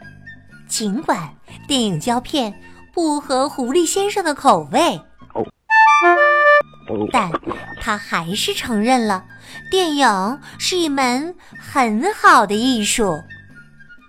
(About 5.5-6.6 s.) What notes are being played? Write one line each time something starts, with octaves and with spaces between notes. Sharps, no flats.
A5
D6
F4
D5
D5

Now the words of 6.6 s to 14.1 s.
但他还是承认了电影是一门很好的艺术。